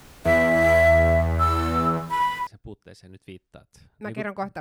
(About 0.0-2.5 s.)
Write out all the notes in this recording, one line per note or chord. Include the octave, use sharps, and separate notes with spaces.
E2 E5
E6
B5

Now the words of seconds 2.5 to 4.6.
sen puutteeseen nyt viittaat? Mä niin kerron kun... kohta,